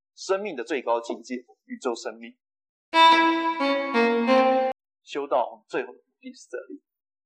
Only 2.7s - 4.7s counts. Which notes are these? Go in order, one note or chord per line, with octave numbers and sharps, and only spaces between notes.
E4
C#4
A#3
C4